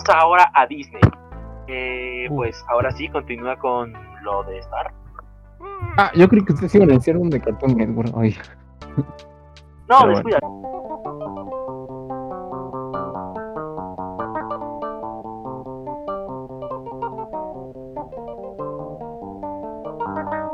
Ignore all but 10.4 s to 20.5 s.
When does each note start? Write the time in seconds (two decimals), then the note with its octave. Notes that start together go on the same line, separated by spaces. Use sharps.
10.42 G2 D4
10.64 C4
10.73 F#4
10.84 A3
10.90 D#4
11.05 D3 F#4
11.21 D#5
11.26 G2
11.37 D5
11.47 C4 C5
11.68 C3
11.89 C3
12.10 C4
12.31 F#3
12.52 C3
12.73 C3
12.94 F#2 D5
13.15 F#2
13.35 A3
13.56 D#3
13.77 F#2
13.98 F#2
14.19 A2 D5
14.35 D#4
14.41 A2
14.50 D5
14.61 D4
14.82 A3 D5
15.03 A2
15.24 A2
15.45 C3
15.66 C3
15.87 D4
16.07 G3 D5
16.29 C3
16.49 C3
16.62 D5
16.70 C3 C5
16.86 A#4
16.91 C3
17.02 A#4
17.12 A3
17.18 A4
17.33 F#3 D#4
17.54 C3
17.75 C3
17.96 D#2 D4
18.12 C5
18.17 A#3
18.28 D5
18.38 G3
18.43 C5
18.59 D3 C5
18.79 D#2
19.01 A#3
19.22 G2
19.43 D4
19.63 A3
19.85 D#3 D5
20.00 A#4
20.06 G2
20.16 D#4
20.27 D4 D#4